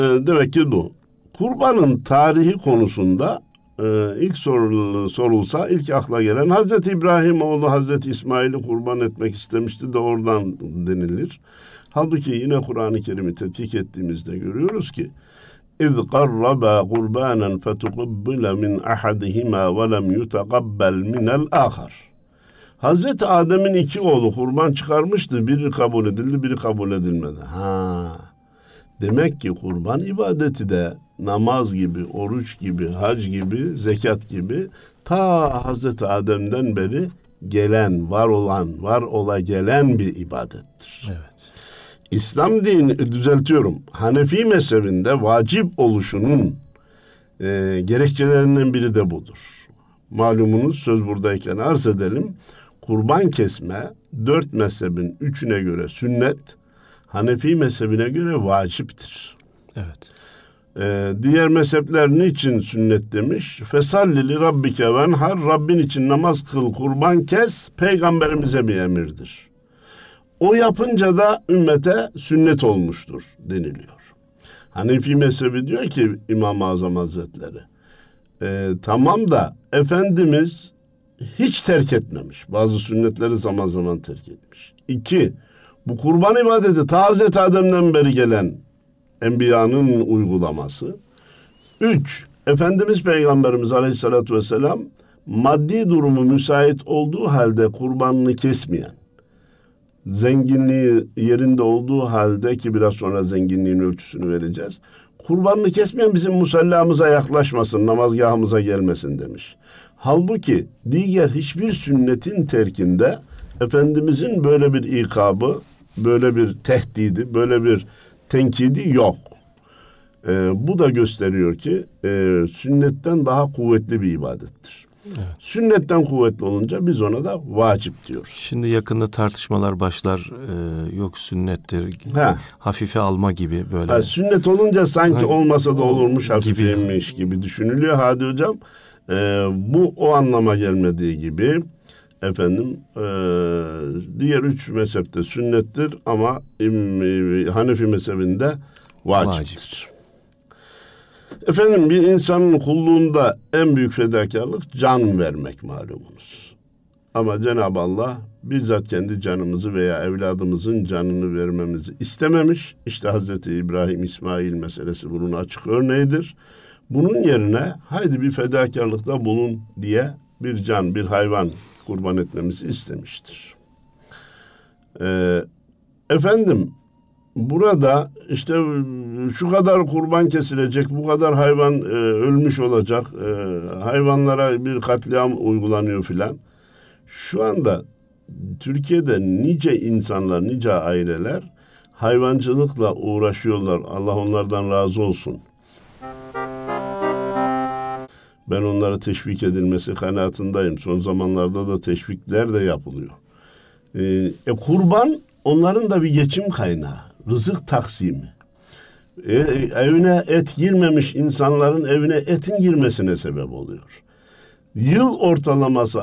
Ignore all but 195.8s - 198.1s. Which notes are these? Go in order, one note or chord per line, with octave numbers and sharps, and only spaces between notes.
C3 C4
C3 G4 A#4
G3 F4 G#4
C3 D#4 G4
C3 C4
C3